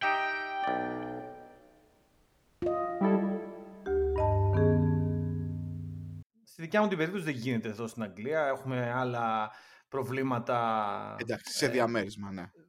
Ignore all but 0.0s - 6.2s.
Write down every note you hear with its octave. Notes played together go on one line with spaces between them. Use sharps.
D#4 G4 E5 G5
B1 D5
F4 D#5
G3 E4 A4
D2 G4
G2 D#5 A5
D#3 B3 C#4 G#4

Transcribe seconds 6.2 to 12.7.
Στη δικιά μου την περίπτωση δεν γίνεται εδώ στην Αγγλία. Έχουμε άλλα προβλήματα. Εντάξει, σε ε, διαμέρισμα, ναι.